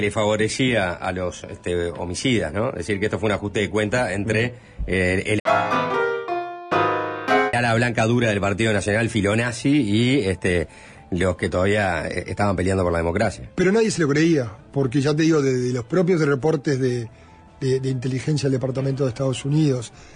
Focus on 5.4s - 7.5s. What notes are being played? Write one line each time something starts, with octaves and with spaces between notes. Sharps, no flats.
A#1 G#2 E5 F5 G#5 C#6
G#1 B3 B4 D6
G4 A#4
F4
G#2 D#3 F#3 F4 B4 D#6
C4 G#4 E5 F#5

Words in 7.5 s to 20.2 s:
ala blanca dura del Partido Nacional filonazi y este los que todavía eh, estaban peleando por la democracia. Pero nadie se lo creía, porque ya te digo, de, de los propios reportes de, de- de inteligencia del Departamento de Estados Unidos,